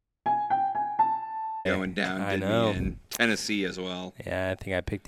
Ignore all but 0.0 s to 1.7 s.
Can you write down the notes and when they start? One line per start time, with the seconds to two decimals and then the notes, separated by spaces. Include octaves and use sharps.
0.26 G#5
0.50 G5
0.75 G#5
0.99 A5